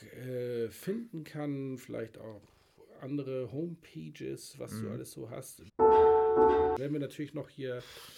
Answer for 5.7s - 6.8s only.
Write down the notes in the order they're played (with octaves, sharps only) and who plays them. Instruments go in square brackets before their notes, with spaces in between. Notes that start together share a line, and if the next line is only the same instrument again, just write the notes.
[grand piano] F#4 A4
F#4 A4